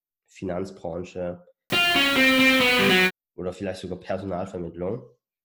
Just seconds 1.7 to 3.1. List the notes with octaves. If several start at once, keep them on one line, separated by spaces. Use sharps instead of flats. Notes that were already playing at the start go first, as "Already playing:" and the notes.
F4
C#4
C4
C4
B3
G3
F#3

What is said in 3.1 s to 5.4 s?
oder vielleicht sogar Personalvermittlung.